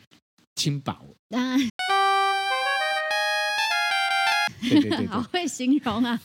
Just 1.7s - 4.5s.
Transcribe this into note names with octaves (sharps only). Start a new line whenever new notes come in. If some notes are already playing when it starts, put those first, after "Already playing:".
F#5
G4 G5
C5
C#5
D#5
D#5
G#5
A5
F5 G#5
G5
G5
A5
G#5